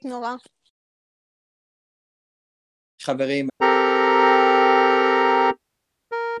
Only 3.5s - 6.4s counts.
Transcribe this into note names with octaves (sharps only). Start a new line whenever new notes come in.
C4 G4 A4 A#4 A#5
A#4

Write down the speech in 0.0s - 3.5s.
נורא. חברים